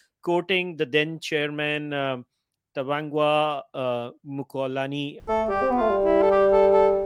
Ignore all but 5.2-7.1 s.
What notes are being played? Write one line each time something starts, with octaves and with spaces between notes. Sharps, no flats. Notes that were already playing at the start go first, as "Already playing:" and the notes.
A3 A4
G3 G4
C4
B3
F4
A3
G3
E4
A4
G4
A4
A4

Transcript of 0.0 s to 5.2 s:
quoting the then chairman. Um, Tavengwa uh, Mukuhlani.